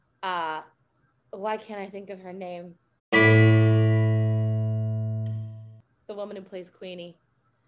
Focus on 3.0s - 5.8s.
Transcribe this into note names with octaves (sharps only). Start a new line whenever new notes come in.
A2 B5 D6